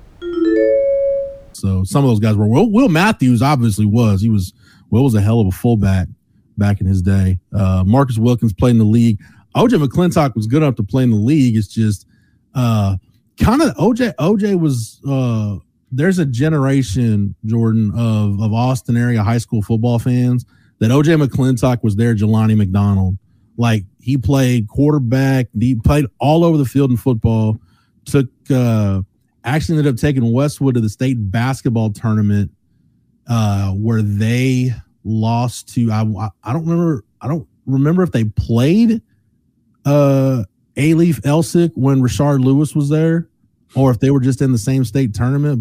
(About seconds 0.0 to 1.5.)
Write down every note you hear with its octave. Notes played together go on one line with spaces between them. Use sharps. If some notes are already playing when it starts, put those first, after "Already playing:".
F4
E4
A4
C#5